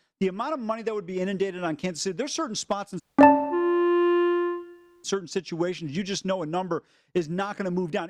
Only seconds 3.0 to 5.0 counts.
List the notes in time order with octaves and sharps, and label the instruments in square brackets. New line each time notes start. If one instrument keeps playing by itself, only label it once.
[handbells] C#4 D5 A5
[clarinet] F4